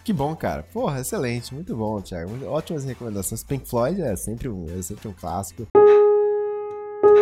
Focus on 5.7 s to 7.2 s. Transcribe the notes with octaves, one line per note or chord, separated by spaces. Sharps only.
G#4
G#4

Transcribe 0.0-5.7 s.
Que bom, cara. Porra, excelente. Muito bom, Thiago. Ótimas recomendações. Pink Floyd é sempre um, é sempre um clássico.